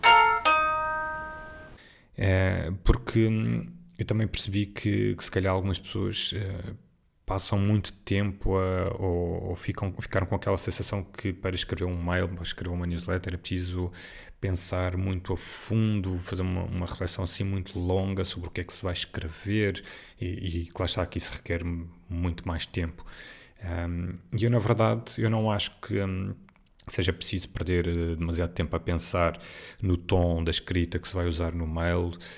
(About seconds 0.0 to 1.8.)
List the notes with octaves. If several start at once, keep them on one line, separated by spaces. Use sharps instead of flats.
A4 F5 A#5 F6
D#4